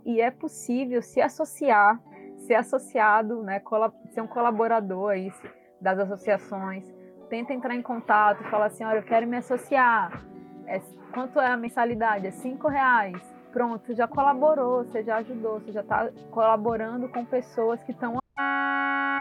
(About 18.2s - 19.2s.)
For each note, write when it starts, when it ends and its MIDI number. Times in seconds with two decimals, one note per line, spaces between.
18.38 19.18 61
18.38 19.18 78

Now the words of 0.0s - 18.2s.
e é possível se associar, ser associado, né, ser um colaborador aí das associações. Tenta entrar em contato, fala assim, olha, eu quero me associar. É, quanto é a mensalidade? É cinco reais. Pronto, você já colaborou, você já ajudou, você já está colaborando com pessoas que estão